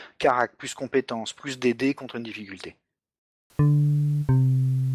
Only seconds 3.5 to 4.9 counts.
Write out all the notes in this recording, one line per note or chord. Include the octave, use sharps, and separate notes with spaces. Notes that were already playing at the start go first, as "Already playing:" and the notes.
D3
C3